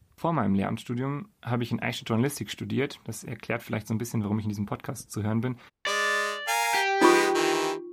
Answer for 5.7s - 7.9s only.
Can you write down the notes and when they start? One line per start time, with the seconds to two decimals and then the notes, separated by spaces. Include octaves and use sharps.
5.87 G#3 D5
6.48 A#4 F5 G#5
6.74 G4
7.01 G#3 B3 D#4 F4 C#6
7.35 D#3 E3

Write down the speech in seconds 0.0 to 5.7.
Vor meinem Lehramtsstudium habe ich in Eichstätt Journalistik studiert. Das erklärt vielleicht so ein bisschen, warum ich in diesem Podcast zu hören bin.